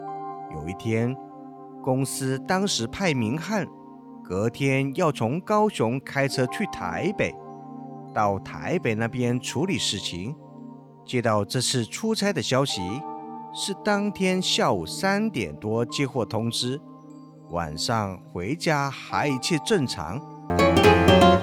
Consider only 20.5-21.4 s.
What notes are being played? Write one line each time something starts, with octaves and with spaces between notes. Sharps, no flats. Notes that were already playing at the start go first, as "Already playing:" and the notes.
Already playing: F2
E3 C#5
G4
F2 G#4
F#3 G4
F4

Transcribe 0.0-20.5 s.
有一天。公司当时派明翰，隔天要从高雄开车去台北，到台北那边处理事情。接到这次出差的消息，是当天下午三点多接获通知，晚上回家还一切正常，